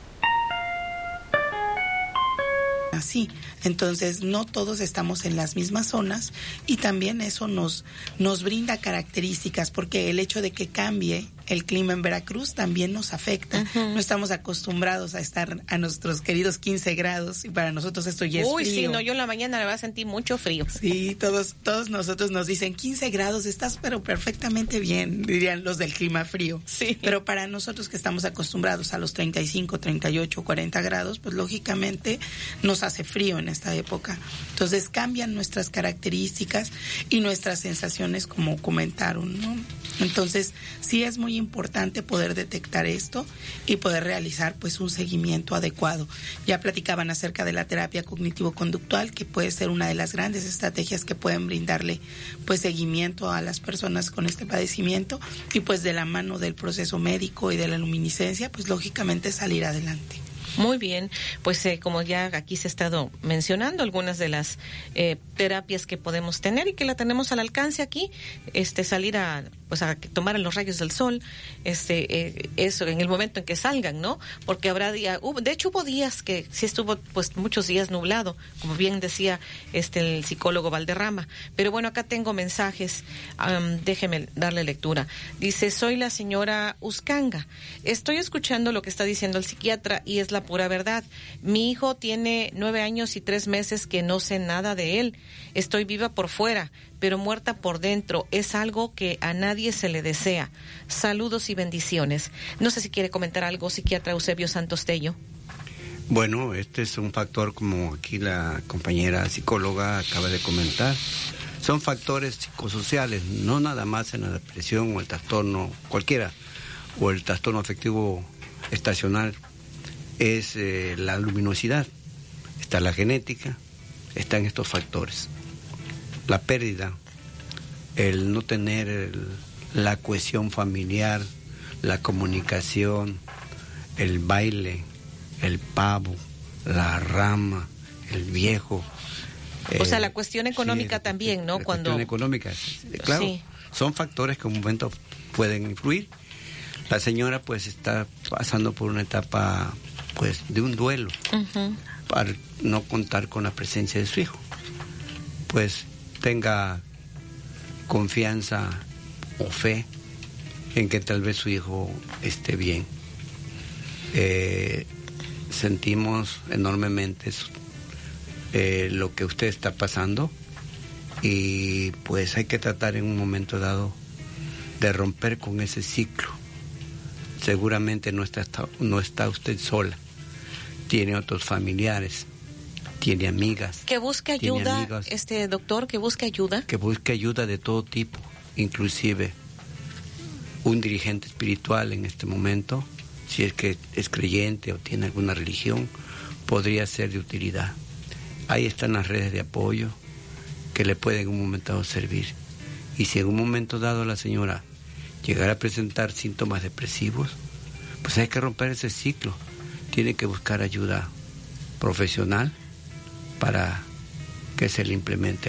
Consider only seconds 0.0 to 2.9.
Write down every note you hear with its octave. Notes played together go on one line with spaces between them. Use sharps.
A#5
F5
D5
G#4
F#5
C6
C#5